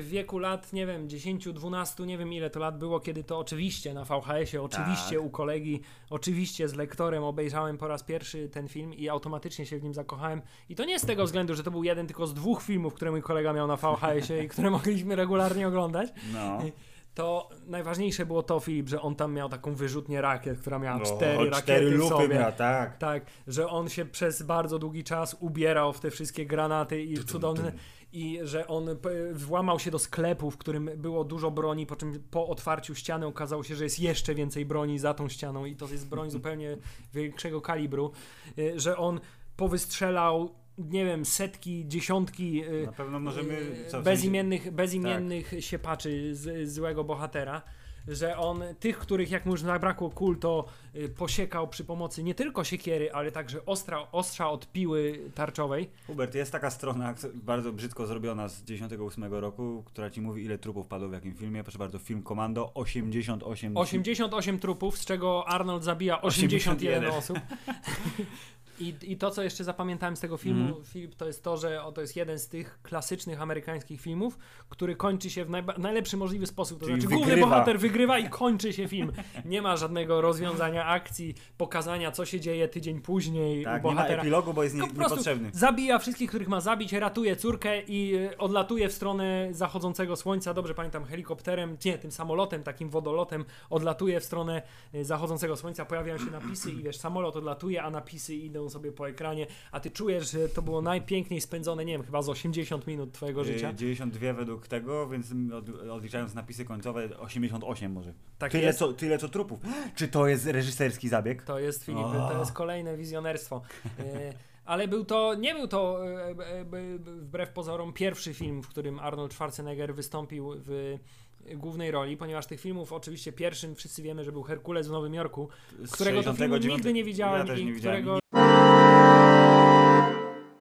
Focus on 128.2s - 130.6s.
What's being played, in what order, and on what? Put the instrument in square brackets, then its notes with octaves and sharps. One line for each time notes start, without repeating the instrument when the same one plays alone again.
[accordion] D3 G3 A#3 C4 B5